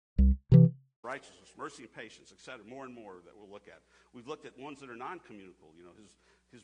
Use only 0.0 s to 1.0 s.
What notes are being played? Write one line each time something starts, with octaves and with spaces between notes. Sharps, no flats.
C2
C3 E3